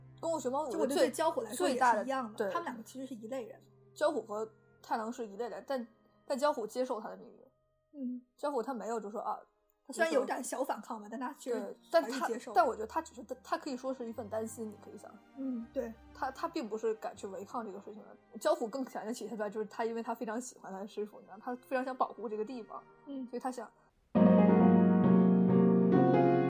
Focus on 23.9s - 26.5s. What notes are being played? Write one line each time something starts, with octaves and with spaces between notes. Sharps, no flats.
G#2 F#3 A#3 C5 D#5
C5 D#5
G#4 C5
F#4 A#4
G#2 F#3 A#3 F4 G#4
C3 F#3 A#3
C3 F#3 A#3
C#3 F3 C4 F#4
F4 G#4